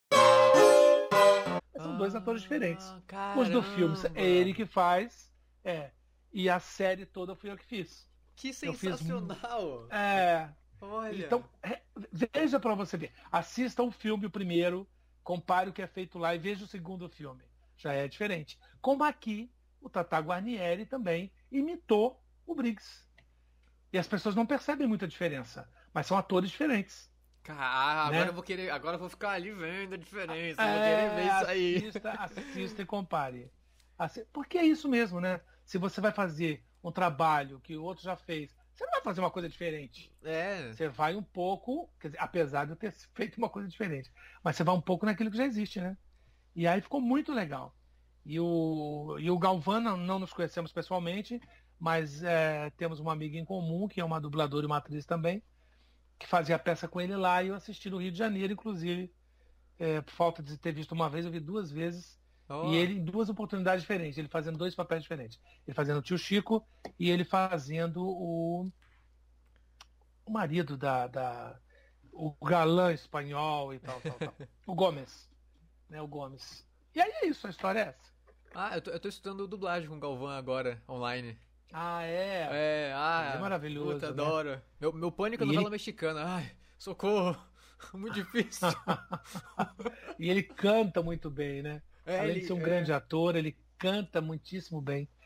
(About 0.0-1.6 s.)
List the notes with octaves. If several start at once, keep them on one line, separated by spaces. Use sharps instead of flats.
A#2 C5 C#5
D4 F4 G#4
G3 B4
F2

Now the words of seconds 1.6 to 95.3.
Mas são ah, dois atores diferentes. Caramba. Os do filme é ele que faz, é, e a série toda fui eu que fiz. Que sensacional! Fiz, é. Olha. Então, veja para você ver. Assista o filme o primeiro, compare o que é feito lá e veja o segundo filme. Já é diferente. Como aqui, o Tata Guarnieri também imitou o Briggs. E as pessoas não percebem muita diferença, mas são atores diferentes. Ah, agora né? eu vou querer, agora eu vou ficar ali vendo a diferença, é, vou querer ver isso aí. Assista, assista e compare. Porque é isso mesmo, né? Se você vai fazer um trabalho que o outro já fez. Você não vai fazer uma coisa diferente. É. Você vai um pouco, dizer, apesar de eu ter feito uma coisa diferente, mas você vai um pouco naquilo que já existe, né? E aí ficou muito legal. E o, e o Galvão não, não nos conhecemos pessoalmente, mas é, temos uma amiga em comum, que é uma dubladora e uma atriz também, que fazia a peça com ele lá e eu assisti no Rio de Janeiro, inclusive. É, por falta de ter visto uma vez, eu vi duas vezes. Oh. E ele em duas oportunidades diferentes, ele fazendo dois papéis diferentes. Ele fazendo o tio Chico e ele fazendo o, o marido da, da. o galã espanhol e tal, tal, tal. o Gomes. Né, o Gomes. E aí é isso, a história é essa. Ah, eu tô, eu tô estudando dublagem com o Galvão agora, online. Ah, é? É, ah. É maravilhoso. Puta, né? adoro. Meu, meu pânico é novela ele... mexicana. Ai, socorro. Muito difícil. e ele canta muito bem, né? É, Além ele, de ser um é... grande ator, ele canta muitíssimo bem.